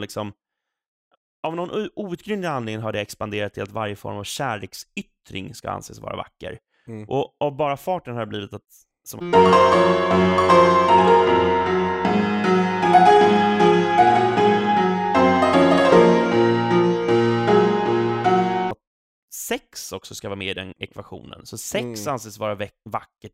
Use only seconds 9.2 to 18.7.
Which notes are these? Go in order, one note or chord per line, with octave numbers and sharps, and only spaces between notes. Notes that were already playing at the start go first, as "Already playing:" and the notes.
Already playing: F3
F#2 A#4 A#5
C#6
C5 C6
F3 C#5 C#6
F#2
C#6
F3 C5 C6
F#2 A#5
G#5
A#4 A#5
F2
F#3
G#2
F#3
F3 G#5
F#5
G#4 G#5
G#2
F3 G#4 G#5
A#2 F#5
G#5
F#4 F#5
G#2 G#4 G#5
F#3
F#2 C4 C5
D#5
F3 C#4 C#5
D#5
C#5
C5
F3 A#3 A#4
A#2
F3
A#2
F#3 G#3 G#4
A#2
F#3 F#4